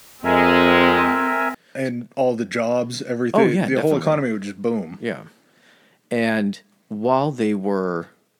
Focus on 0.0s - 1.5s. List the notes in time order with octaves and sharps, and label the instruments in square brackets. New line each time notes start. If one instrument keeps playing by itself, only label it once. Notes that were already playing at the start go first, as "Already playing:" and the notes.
[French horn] F2 [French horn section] G#3 [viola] C4 [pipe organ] A#4 E5 G#5